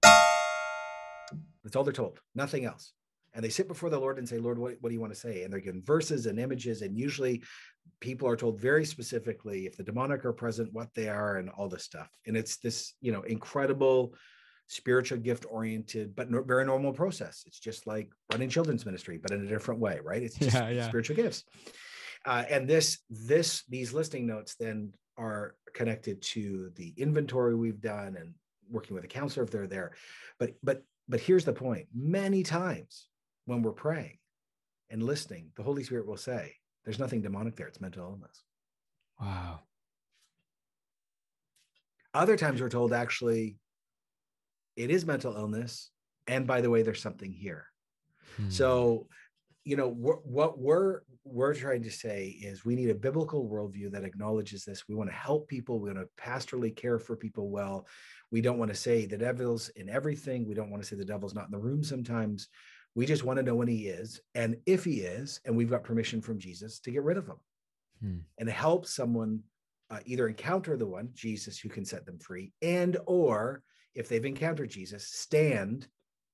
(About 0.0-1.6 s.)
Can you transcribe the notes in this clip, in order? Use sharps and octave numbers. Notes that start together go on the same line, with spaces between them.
D#5 F5 A5 C#6 D#6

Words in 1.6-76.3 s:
That's all they're told, nothing else. And they sit before the Lord and say, Lord, what, what do you want to say? And they're given verses and images. And usually people are told very specifically if the demonic are present, what they are, and all this stuff. And it's this, you know, incredible spiritual gift oriented, but no, very normal process. It's just like running children's ministry, but in a different way, right? It's just Yeah, yeah. spiritual gifts. Uh, and this, this, these listing notes then are connected to the inventory we've done and working with a counselor if they're there. But, but, but here's the point: many times when we're praying and listening, the Holy Spirit will say, "There's nothing demonic there; it's mental illness." Wow. Other times we're told, actually, it is mental illness, and by the way, there's something here. Hmm. So, you know, wh- what we're we're trying to say is we need a biblical worldview that acknowledges this. We want to help people. We want to pastorally care for people well. We don't want to say the devil's in everything. We don't want to say the devil's not in the room sometimes. We just want to know when he is, and if he is, and we've got permission from Jesus to get rid of him Hmm. and help someone uh, either encounter the one Jesus who can set them free, and or if they've encountered Jesus, stand,